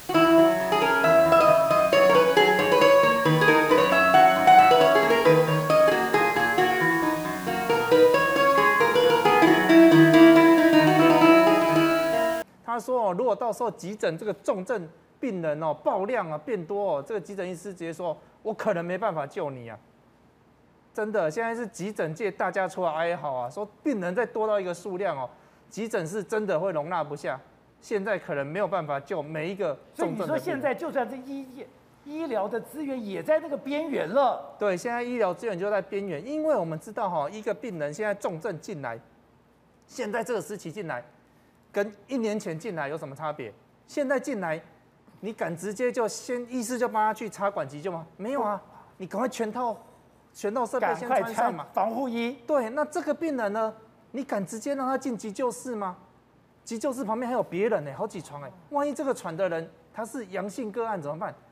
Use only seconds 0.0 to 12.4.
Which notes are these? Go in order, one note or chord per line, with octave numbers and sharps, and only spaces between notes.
F#4
E2 E4
F#3
C#3
G#4
C#4 A#4
E2 E5
E3
E5
D#5
C#3
F#2 D#5
F#2 C#5
A#4
C#4 B4
F#3 G#4
G#2 C#5
B4
G#2 C#5
A#3 C#5
D#3 B4
G#4
D#4 A#4
F#2 B4
C#5
C#4 E5
F#3 F#5
G#2
F#5
G#2 E5
B4
C#4 C#5
G#4
A#3
A#4
D#3 B4
D#3 C#5
C#4 D#5
G#4
A#3 F#4
A#2 G#4
A#2 G#4
A#3 F#4
E3
D#4
F#2
A#3 F#4
B2 A#4
D#4 B4
E2 C#5
C#4 C#5
G#3 G#4
A#2 A#4
B4
A#2
A#4
B3 G#4
E4
F#3 F#4
D#4 E4
D#3 E4
A#3 E4
F#3 E4
D#4 E4
D#4
D#3
F#4
B3 E4
D#4
F#3 E4
D#4 G#4
E4
D#3
E4
C#4
A#3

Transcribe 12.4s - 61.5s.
他说哦，如果到时候急诊这个重症。病人哦，爆量啊，变多哦，这个急诊医师直接说，我可能没办法救你啊，真的，现在是急诊界大家出来哀嚎啊，说病人再多到一个数量哦，急诊是真的会容纳不下，现在可能没有办法救每一个重症的病人。所以你说现在就算是医医疗的资源也在那个边缘了？对，现在医疗资源就在边缘，因为我们知道哈，一个病人现在重症进来，现在这个时期进来，跟一年前进来有什么差别？现在进来。你敢直接就先医师就帮他去插管急救吗？没有啊，你赶快全套全套设备先穿上嘛，防护衣。对，那这个病人呢？你敢直接让他进急救室吗？急救室旁边还有别人呢，好几床哎，万一这个喘的人他是阳性个案怎么办？